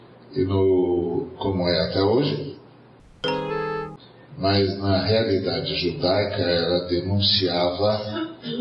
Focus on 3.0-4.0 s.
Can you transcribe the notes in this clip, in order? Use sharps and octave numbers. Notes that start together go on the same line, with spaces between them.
D#3 G3 C4 G#4 B4 A#5
A4